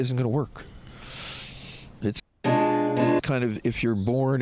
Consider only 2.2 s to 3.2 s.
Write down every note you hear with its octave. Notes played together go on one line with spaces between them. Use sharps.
B2 G#3 D4 F4
B2 G#3 D4 F4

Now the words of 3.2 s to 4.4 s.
kind of if you're born